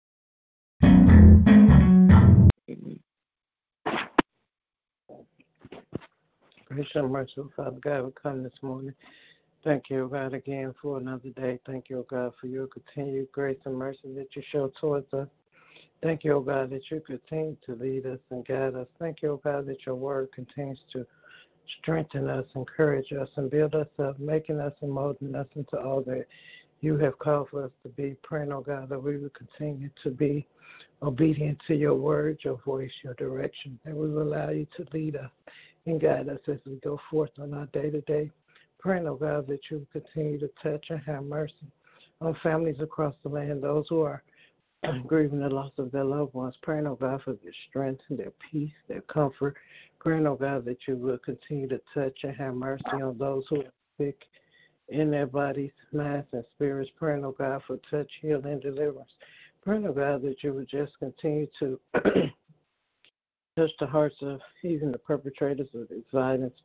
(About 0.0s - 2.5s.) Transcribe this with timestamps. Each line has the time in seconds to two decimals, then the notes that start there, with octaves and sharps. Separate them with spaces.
0.82 G#1 F#3 B3 C#4
1.07 D1 E2 F3 G#3
1.46 G#3 A3 C4
1.68 C#2 F#3 A3 B3
1.80 F#3
2.09 F1 F#2 A2 G3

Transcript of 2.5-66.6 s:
Amen. Gracious and merciful Father God, we come this morning. Thank you, God, again for another day. Thank you, God, for your continued grace and mercy that you show towards us. Thank you, God, that you continue to lead us and guide us. Thank you, God, that your word continues to strengthen us, encourage us, and build us up, making us and molding us into all that you have called for us to be. Praying, oh God, that we will continue to be obedient to your word, your voice, your direction, and we will allow you to lead us and guide us as we go forth on our day to day. Praying, oh God, that you continue to touch and have mercy on families across the land, those who are grieving the loss of their loved ones. Praying, oh God, for their strength and their peace, their comfort. Praying, oh God, that you will continue to touch and have mercy on those who are sick in their bodies, minds, and spirits. Praying, oh God, for touch, healing, and deliverance. Praying, oh God, that you would just continue to touch the hearts of even the perpetrators of this violence.